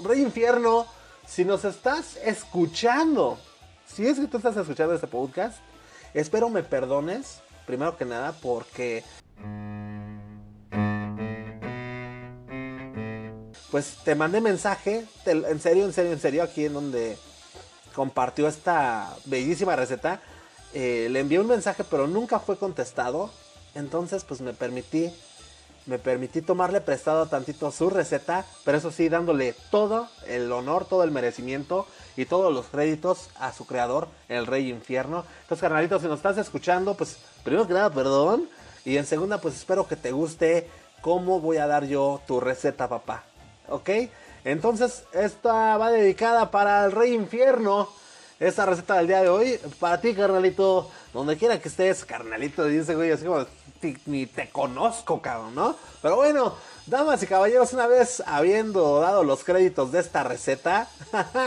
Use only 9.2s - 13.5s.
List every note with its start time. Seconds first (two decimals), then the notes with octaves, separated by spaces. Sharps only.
9.38 G#2
10.71 G#2
11.16 A2
11.61 B2
12.48 C3
12.94 A2